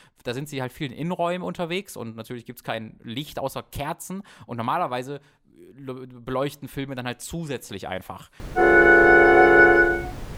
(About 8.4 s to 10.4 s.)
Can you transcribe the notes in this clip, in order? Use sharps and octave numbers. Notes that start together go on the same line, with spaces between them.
G2 C#3 F4 A4 F#5